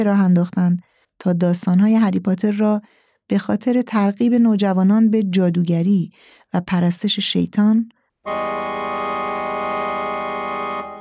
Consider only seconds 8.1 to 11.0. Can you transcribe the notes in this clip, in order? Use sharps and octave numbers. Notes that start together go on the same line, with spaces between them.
E2 G3 G#3 D#5 C6 C#6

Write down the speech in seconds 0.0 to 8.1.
راه انداختند تا داستانهای هری پاتر را به خاطر ترغیب نوجوانان به جادوگری و پرستش شیطان